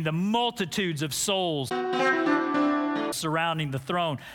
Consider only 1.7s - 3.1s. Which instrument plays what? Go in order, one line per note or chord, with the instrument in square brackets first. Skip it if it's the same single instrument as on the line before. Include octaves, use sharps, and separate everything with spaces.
[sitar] B3 [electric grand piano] F#4
[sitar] B3
C4
[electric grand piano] E4
[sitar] D4
[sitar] C4 [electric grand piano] D4
[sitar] A3